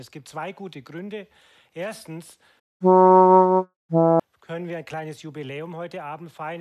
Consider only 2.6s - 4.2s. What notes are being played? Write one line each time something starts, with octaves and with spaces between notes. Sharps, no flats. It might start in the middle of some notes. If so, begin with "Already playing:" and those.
F#3
E3